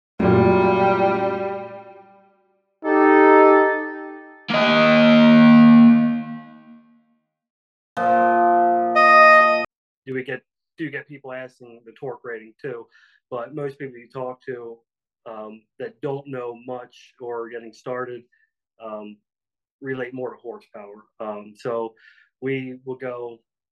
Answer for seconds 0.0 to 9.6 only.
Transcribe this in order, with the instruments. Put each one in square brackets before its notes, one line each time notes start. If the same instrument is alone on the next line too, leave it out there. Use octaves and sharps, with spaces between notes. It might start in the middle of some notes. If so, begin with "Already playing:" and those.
[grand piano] F#2 A#2 [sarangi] G3 [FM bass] A3 [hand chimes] F#4
[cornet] D#4 [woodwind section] G4 A4
[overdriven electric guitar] A#3 D#5
[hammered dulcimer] A#2 F3
[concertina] D#5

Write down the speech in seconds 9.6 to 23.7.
do we get do get people asking the torque rating too? But most people you talk to um, that don't know much or getting started, um, relate more to horsepower. Um, so we will go,